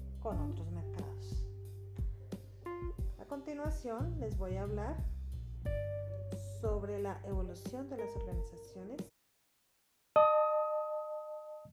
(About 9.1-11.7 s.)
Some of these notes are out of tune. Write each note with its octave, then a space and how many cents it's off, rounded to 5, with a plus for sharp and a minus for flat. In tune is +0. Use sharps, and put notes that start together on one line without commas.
D#5 -35 A5 +0 D#6 +20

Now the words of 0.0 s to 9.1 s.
con otros mercados. A continuación les voy a hablar sobre la evolución de las organizaciones.